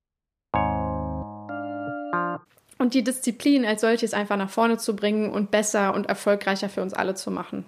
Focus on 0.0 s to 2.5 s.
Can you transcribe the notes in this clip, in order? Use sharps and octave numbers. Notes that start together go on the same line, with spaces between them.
D#2 G#2 C4 C#5
D4 F5
F3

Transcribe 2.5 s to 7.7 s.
und die Disziplin als solches einfach nach vorne zu bringen und besser und erfolgreicher für uns alle zu machen.